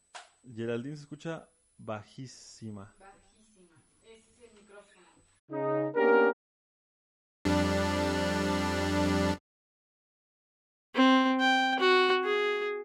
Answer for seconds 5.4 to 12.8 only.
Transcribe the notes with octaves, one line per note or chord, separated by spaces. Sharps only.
C#3 D#4
A#3 B3 C#4 D4 G4 A#4
F2 G3 D4
C4
G5
F#4
G#4